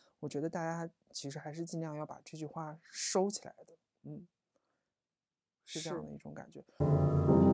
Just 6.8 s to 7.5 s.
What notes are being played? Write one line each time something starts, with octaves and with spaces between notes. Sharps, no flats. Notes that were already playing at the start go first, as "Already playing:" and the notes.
Already playing: F#1 F2 D3
F2 C3 E3 G3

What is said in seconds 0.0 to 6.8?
我觉得大家其实还是尽量要把这句话收起来的，嗯，是这样的一种感觉。